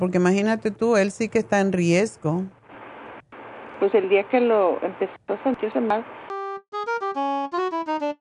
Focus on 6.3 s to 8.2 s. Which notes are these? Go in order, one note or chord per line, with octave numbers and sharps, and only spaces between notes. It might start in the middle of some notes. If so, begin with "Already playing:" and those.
Already playing: G4
G#4
A#4
G4
C#4
F4
F#4
E4
D#4
D4